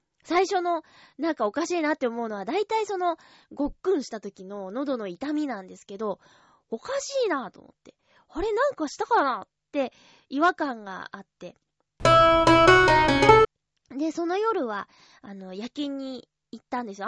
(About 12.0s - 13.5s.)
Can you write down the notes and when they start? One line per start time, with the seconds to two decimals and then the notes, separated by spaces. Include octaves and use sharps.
12.05 E4
12.47 E4
12.68 F#4
12.88 D#4
13.08 C#4
13.22 G#4
13.29 A4